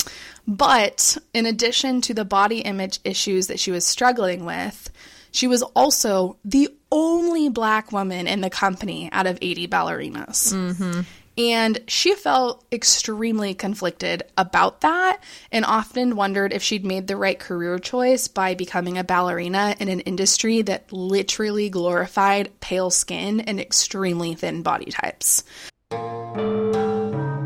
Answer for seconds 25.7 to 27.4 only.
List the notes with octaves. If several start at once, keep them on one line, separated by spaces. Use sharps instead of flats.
A#2
G#2 A4 D5
G3
C#3 D#4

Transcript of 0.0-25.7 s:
But in addition to the body image issues that she was struggling with, she was also the only black woman in the company out of 80 ballerinas. Mm-hmm. And she felt extremely conflicted about that and often wondered if she'd made the right career choice by becoming a ballerina in an industry that literally glorified pale skin and extremely thin body types.